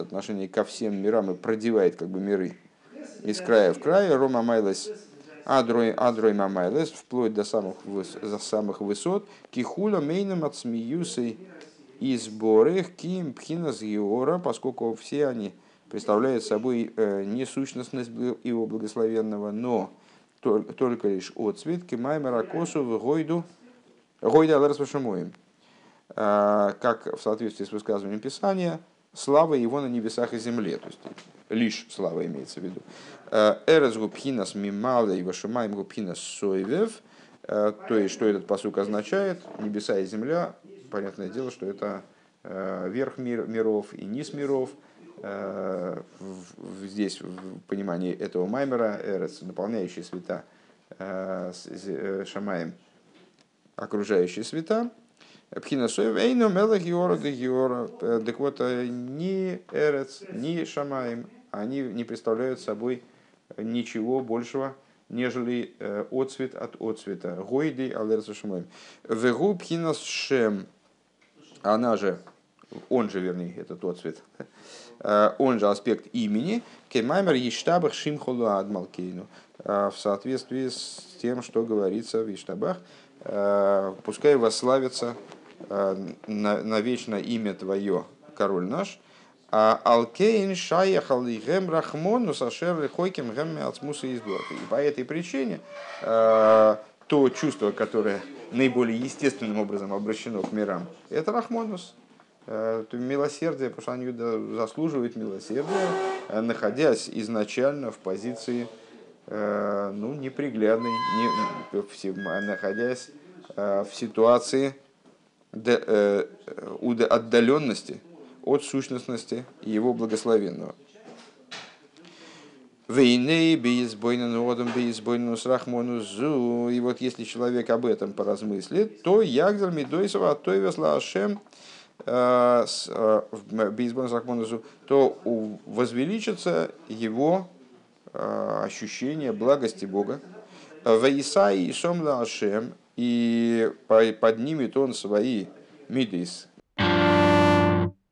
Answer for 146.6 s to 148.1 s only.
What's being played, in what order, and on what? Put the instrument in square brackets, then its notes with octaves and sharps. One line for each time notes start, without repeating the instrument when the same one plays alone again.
[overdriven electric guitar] G2 F3 [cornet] D4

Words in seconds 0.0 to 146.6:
отношение ко всем мирам и продевает как бы миры из края в край. Рома Майлес Адрой, адрой Мамайлес, вплоть до самых, за самых высот, кихула мейном от смеюсы и сборых ким пхинас геора, поскольку все они представляют собой э, не сущностность его благословенного, но только лишь отцвет кимаймера косу в гойду гойда. Э, как в соответствии с высказыванием Писания, слава его на небесах и земле. То есть лишь слава имеется в виду. Э, Эрес губхинас мимала и вашимаем губхинас сойвев. Э, то есть, что этот посук означает? Небеса и земля. Понятное дело, что это э, верх мир, миров и низ миров. Здесь в понимании этого маймера, Эрес, наполняющий света Шамаем, окружающие света, Пхинасоев Эйну Мелах Геора де Геора. Так вот, ни Эрец, ни Шамаем, они не представляют собой ничего большего, нежели э, отцвет от отцвета. Гойди алерса шумаем. Вегу пхинас шем. Она же, он же, вернее, этот отцвет, э, он же аспект имени, кемаймер ештабах шимхолу адмалкейну. Э, в соответствии с тем, что говорится в Иштабах, пускай восславится навечно имя Твое, король наш, а Алкейн шаяхал и гем рахмону сашер хойким гем ацмуса. И по этой причине э, то чувство, которое наиболее естественным образом обращено к мирам, это рахмонус. Э, милосердие, потому что они заслуживают милосердия, э, находясь изначально в позиции ну, неприглядной, не, находясь в ситуации отдаленности от сущностности его благословенного. Вейней бейсбойнен родом бейсбойнен срахмону. И вот если человек об этом поразмыслит, то ягдер мидойсова оттойвес лашем э, э, бейсбойнен срахмону зу, то возвеличится его э, ощущение благости Бога. Вейсай и сом лашем, и поднимет он свои Мидейс